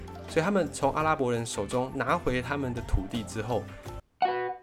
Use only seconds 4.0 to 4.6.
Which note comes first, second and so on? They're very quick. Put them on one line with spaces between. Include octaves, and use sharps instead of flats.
F#5 F#4 B4